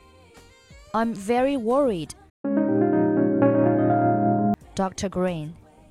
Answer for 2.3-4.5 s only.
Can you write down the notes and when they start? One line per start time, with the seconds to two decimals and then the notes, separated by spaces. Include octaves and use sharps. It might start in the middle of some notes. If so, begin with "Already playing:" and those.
2.44 G#3 C#4
2.57 D#4
2.68 A#2 G4
2.81 F4
2.93 F3 D#4
3.17 G#3 C#4
3.41 A#2 C#4
3.54 D#4
3.66 A#2 F4
3.79 D#5
3.90 A#2 F5
4.14 G#3
4.38 G#3